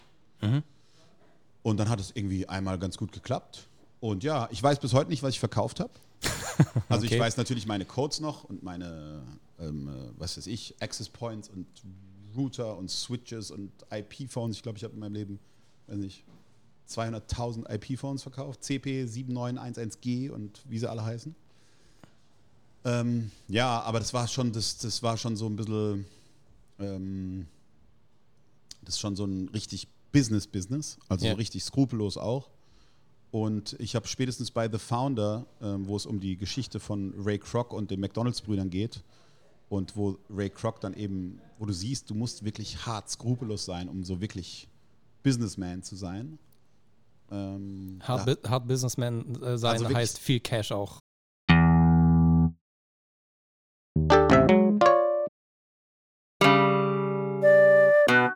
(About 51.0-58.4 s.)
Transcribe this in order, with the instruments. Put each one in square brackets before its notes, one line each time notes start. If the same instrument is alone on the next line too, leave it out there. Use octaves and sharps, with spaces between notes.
[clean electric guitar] E2
[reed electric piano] D#2
[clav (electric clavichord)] D4 G4 A4
A1 C3 E5
[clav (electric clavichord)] F#3 [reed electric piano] G#3
[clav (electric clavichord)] F4 C#5 [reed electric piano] D5
[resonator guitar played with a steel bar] C#3 G3
[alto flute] D5
[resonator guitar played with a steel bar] B2 [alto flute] B3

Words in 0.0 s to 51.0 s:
Mhm. Und dann hat es irgendwie einmal ganz gut geklappt. Und ja, ich weiß bis heute nicht, was ich verkauft habe. Also okay. ich weiß natürlich meine Codes noch und meine, ähm, äh, was weiß ich, Access Points und Router und Switches und IP-Phones. Ich glaube, ich habe in meinem Leben, weiß nicht, 200.000 IP-Phones verkauft. CP 7911G und wie sie alle heißen. Ähm, ja, aber das war schon, das, das war schon so ein bisschen ähm, das ist schon so ein richtig Business-Business, also ja. richtig skrupellos auch. Und ich habe spätestens bei The Founder, ähm, wo es um die Geschichte von Ray Kroc und den McDonalds-Brüdern geht, und wo Ray Kroc dann eben, wo du siehst, du musst wirklich hart skrupellos sein, um so wirklich Businessman zu sein. Ähm, hard, hard, Businessman äh, sein also heißt viel Cash auch.